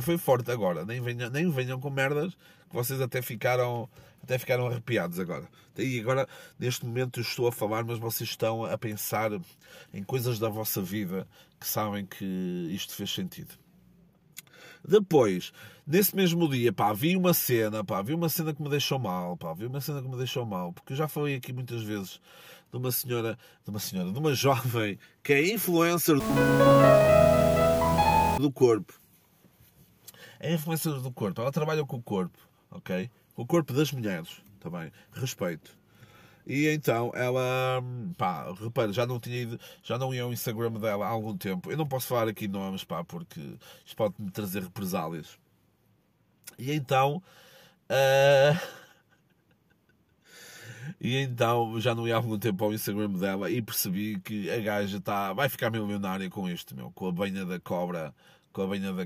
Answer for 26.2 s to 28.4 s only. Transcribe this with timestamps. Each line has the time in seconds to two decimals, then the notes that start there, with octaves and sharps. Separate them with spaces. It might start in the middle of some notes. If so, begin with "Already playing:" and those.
Already playing: A3
26.29 C#3
26.36 B4
26.48 C#3
26.60 C#5
26.66 C#3
26.80 E5
26.84 G#3 D#5
27.01 E2 D#5
27.08 E5
27.20 B3
27.33 E5
27.39 G#3
27.56 B3 E5
27.75 E2
27.81 B5
27.93 E2 G#5
28.05 A5
28.11 G#3